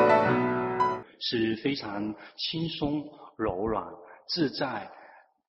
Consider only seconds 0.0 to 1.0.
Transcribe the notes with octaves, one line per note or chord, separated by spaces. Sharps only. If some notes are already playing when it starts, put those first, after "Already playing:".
Already playing: A1 A2 B3 D4 F#4 A4 B4 D5
E5 A5
B1 B2 B3
B5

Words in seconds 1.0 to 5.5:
是非常轻松、柔软、自在、